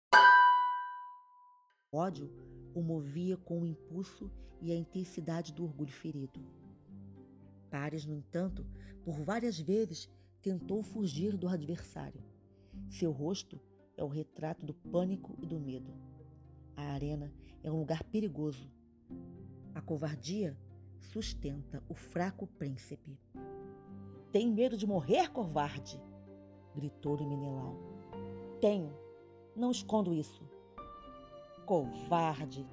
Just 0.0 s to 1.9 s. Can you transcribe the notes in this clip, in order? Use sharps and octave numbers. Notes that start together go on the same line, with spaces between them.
B5 F#6 G6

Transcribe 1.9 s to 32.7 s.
ódio o movia com o impulso e a intensidade do orgulho ferido. Pares, no entanto, por várias vezes tentou fugir do adversário. Seu rosto é o retrato do pânico e do medo. A arena é um lugar perigoso. A covardia sustenta o fraco príncipe. Tem medo de morrer, covarde? gritou-lhe Menelau. Tenho, não escondo isso. Covarde,